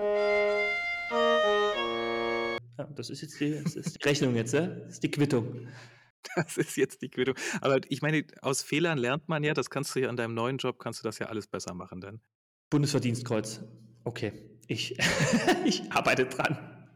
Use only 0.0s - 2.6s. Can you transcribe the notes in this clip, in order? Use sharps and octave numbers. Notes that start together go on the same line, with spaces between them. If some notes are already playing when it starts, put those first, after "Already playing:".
Already playing: G#3
F5
F5
A#3 D#5
G#3
A#2 C#5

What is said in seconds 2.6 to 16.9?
Ja, das ist jetzt die, ist die Rechnung jetzt, ne? Das ist die Quittung. Das ist jetzt die Quittung. Aber ich meine, aus Fehlern lernt man ja, das kannst du ja an deinem neuen Job, kannst du das ja alles besser machen dann. Bundesverdienstkreuz. Okay, ich, ich arbeite dran.